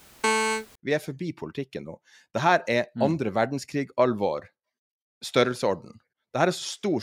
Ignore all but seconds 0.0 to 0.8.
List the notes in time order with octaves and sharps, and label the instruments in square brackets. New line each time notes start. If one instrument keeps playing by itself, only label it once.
[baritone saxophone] A3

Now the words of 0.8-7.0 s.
Vi er forbi politikken nå. Dette er mm. andre verdenskrig-alvor. Størrelsesorden. Dette er stor